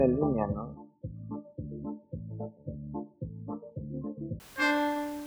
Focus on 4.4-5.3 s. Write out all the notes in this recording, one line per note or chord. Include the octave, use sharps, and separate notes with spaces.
D4 C5